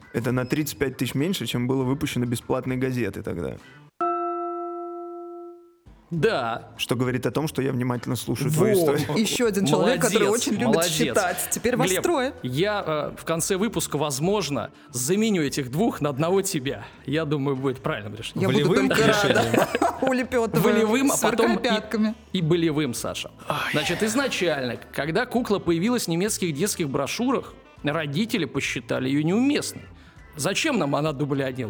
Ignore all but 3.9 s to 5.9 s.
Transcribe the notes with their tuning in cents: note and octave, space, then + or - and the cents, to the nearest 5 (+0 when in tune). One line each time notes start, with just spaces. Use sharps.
F4 -15 F5 +0 E6 +10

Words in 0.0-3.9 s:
Это на 35 тысяч меньше, чем было выпущено бесплатной газеты тогда.